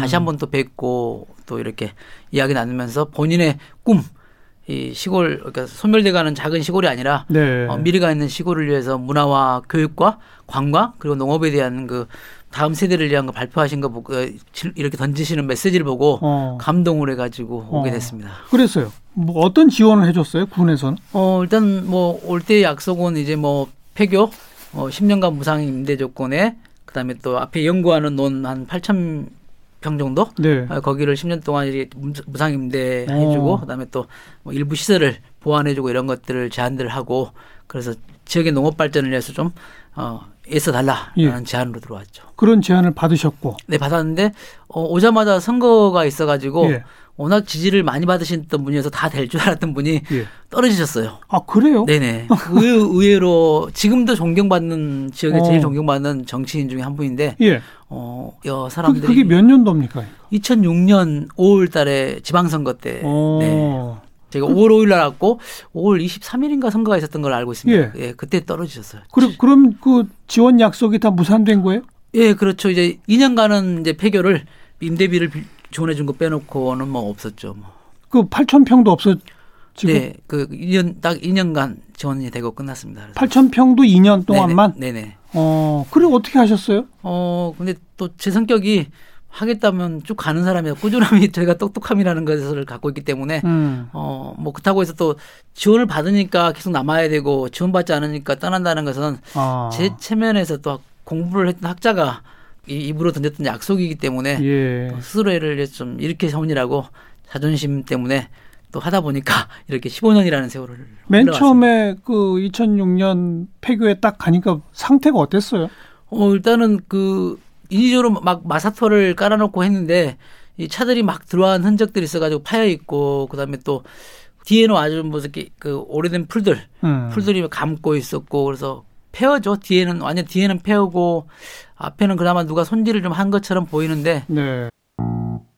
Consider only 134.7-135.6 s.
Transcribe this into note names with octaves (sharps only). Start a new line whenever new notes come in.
A#1